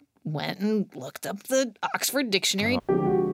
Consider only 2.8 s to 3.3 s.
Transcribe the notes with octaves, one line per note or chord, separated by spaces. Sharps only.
D3 F3 G#3 C4 G4
F#4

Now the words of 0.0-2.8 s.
went and looked up the Oxford Dictionary Oh.